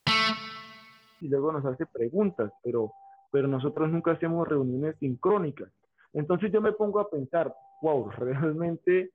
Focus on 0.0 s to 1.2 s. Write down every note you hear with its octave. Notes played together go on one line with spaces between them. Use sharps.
A3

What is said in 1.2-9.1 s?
y luego nos hace preguntas, pero pero nosotros nunca hacemos reuniones sincrónicas. Entonces yo me pongo a pensar, wow, realmente,